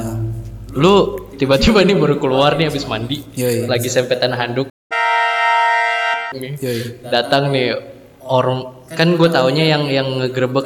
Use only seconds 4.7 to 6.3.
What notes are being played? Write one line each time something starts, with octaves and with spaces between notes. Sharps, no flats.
A#4 E5 F5 G5 A#5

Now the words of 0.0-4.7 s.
Ah. Lu tiba-tiba nih baru keluar nih habis mandi. Yoi. Lagi sempetan handuk